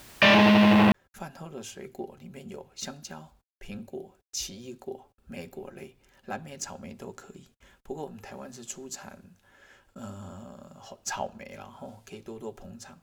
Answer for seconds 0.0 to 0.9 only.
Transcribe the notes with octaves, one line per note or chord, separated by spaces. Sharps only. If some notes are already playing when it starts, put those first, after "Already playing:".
A2 G#3 D5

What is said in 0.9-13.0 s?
饭后的水果里面有香蕉、苹果、奇异果、莓果类、蓝莓、草莓都可以。不过我们台湾是出产。呃，草莓，然后可以多多捧场。